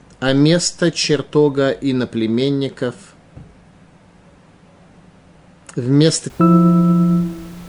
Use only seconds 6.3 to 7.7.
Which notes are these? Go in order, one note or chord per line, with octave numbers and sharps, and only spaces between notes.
F3 E4 E6